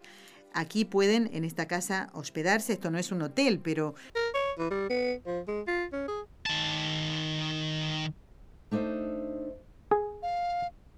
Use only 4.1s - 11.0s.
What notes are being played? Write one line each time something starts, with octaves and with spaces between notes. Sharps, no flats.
A#4
C#5
E3
G3
B3
F3
G#3
F4
C#4
G#4
D#3 A5
A3 D4 D#4 C5 E5
G#4
F5